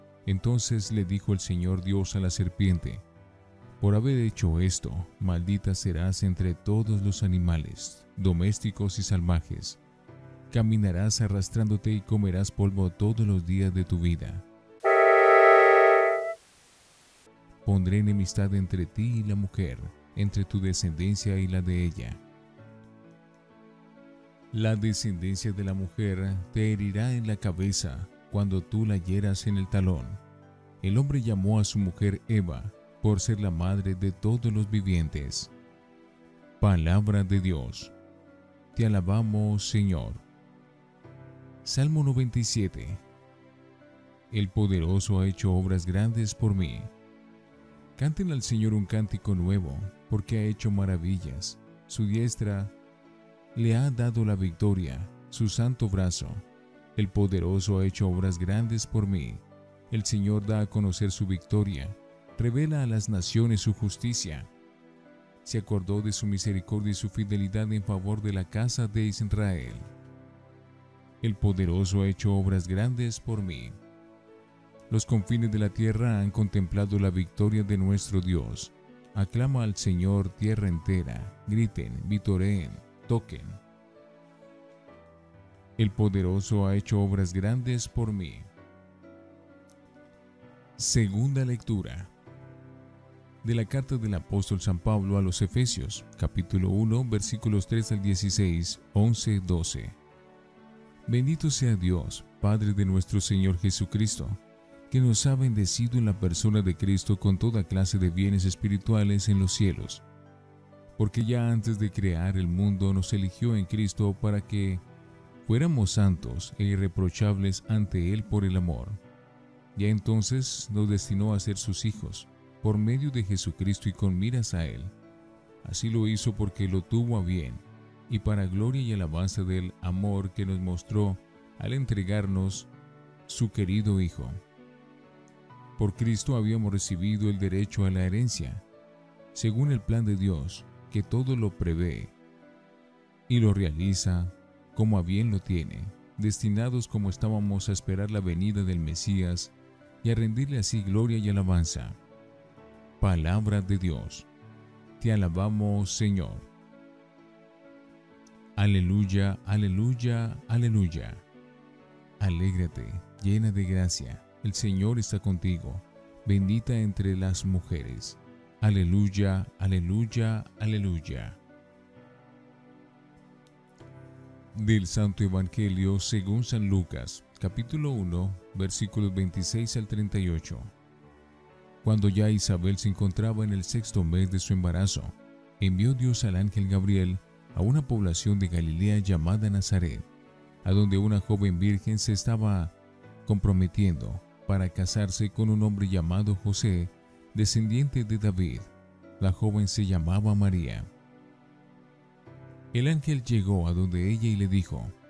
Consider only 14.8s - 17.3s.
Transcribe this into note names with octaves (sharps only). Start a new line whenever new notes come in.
G4 A4 A#4 C#5 D#5 E5